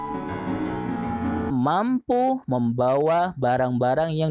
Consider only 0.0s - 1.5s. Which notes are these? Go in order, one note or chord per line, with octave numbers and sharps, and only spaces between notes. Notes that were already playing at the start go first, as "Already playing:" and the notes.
Already playing: D2 G#5 B5
D3 F#3
G#1
G#2 F#3
B1
A#2 F3
F1
D#2 D3 F#3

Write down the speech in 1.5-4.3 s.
mampu membawa barang-barang yang